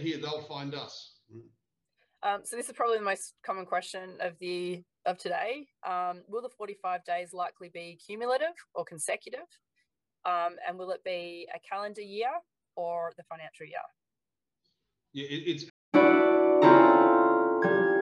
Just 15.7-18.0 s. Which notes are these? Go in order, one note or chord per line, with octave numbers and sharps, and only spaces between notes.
D4 E4 F#4 B4 D5
C4 C#4 E4 F4 A4 A#5
G3 G#6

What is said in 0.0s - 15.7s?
here, they'll find us. Um, so this is probably the most common question of the of today. Um, will the 45 days likely be cumulative or consecutive? Um, and will it be a calendar year or the financial year? Yeah, it's